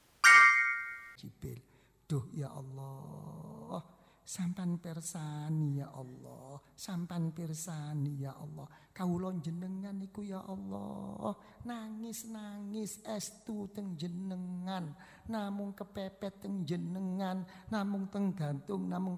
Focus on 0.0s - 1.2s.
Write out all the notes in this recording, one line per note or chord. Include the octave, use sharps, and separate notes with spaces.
D6 F6 G6 A#6 C7 C#7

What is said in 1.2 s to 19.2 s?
Jibril duh ya Allah Sampan persani ya Allah, sampan persani ya Allah. Kaulon jenengan niku ya Allah, nangis-nangis estu teng jenengan, namung kepepet teng jenengan, namung teng gantung, namung